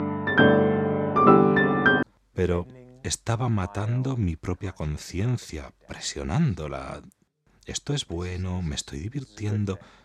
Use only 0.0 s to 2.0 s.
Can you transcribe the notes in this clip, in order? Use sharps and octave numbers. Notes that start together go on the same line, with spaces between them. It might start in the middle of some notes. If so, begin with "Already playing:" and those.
Already playing: G2 D3 A3 D4
A6
G2 D3 A3 D4 G6
D6
E2 D3 G3 E6
A6
G6